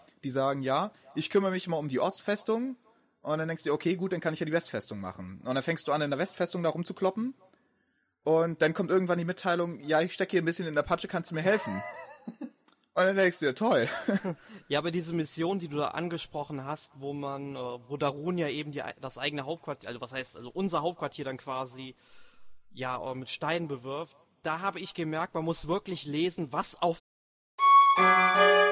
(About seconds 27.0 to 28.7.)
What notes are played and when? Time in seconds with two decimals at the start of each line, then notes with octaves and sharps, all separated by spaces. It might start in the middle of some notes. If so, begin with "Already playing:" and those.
27.59 C#6
27.97 F#3 D6
28.37 G#4 D5